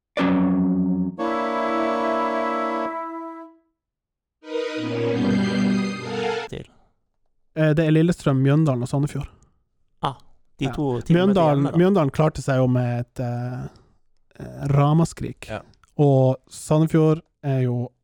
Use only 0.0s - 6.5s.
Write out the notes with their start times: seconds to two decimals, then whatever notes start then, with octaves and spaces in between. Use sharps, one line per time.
0.17 F2 F#3 C#4 B4 D5
1.19 A#3 D4 E4 C#5
4.41 D#4 A#4 B4 D#6
4.75 A#2 A#3 B3 C#4
5.09 G2 B2 G3 B3 G6 C7
5.60 D#6 C7
6.00 A4 A#4 F5 F#5 G#5 A5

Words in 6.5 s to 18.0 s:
TIL? eh, det er Lillestrøm, Mjøndalen og Sandefjord. De to ja. Mjøndalen. Mjøndalen klarte seg jo med et ramaskrik. Ja. Og Sandefjord er jo